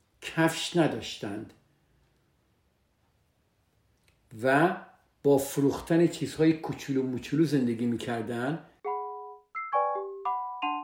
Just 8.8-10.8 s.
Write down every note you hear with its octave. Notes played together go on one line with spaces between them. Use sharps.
G#4 F#5 B5
E6 C7
B4 D5 G5 G#5 C#6 G#6
G4
F#5 B5 D6
D4 F#5 A5 C6 D#7 F7